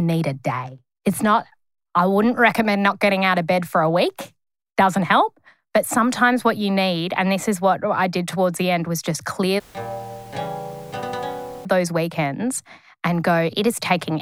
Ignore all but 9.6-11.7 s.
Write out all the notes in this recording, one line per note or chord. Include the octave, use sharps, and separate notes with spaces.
A#2 G3
C#3 E3 G3 C#4
B2 G3 B3
B3
B3
C#4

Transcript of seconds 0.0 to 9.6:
need a day. It's not, I wouldn't recommend not getting out of bed for a week. Doesn't help. But sometimes what you need, and this is what I did towards the end, was just clear